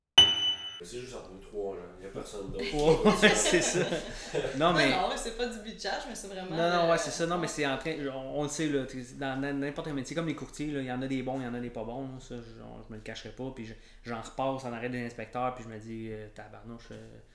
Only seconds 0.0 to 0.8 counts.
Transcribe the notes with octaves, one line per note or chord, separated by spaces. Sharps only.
F#7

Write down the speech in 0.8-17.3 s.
C'est juste entre nous trois, là. Il n'y a personne d'autre. Ouais, c'est ça. Non, mais. Non, non, c'est pas du bitchage, mais c'est vraiment. Non, non, euh, ouais, c'est ça. Non, mais c'est en train. On, on le sait, là. Dans n'importe quel métier, comme les courtiers, là, il y en a des bons, il y en a des pas bons. là, ça, je, je me le cacherai pas. Puis je- j'en repasse en arrêt des inspecteurs, puis je me dis, euh, tabarnouche, euh,